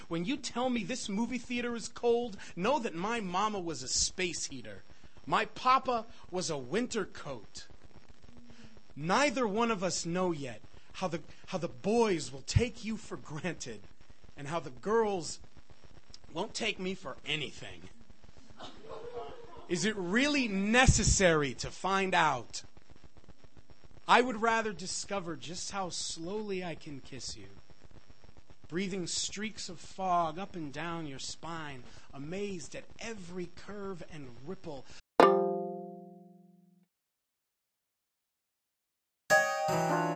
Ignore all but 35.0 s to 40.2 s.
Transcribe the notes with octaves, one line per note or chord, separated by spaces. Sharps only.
F3 G3
C#5 D#5 F#5 G5 G#6
E3 F#3
D4 F4 C#5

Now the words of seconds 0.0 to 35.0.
When you tell me this movie theater is cold, know that my mama was a space heater. My papa was a winter coat. Neither one of us know yet how the, how the boys will take you for granted and how the girls won't take me for anything. Is it really necessary to find out? I would rather discover just how slowly I can kiss you. Breathing streaks of fog up and down your spine, amazed at every curve and ripple,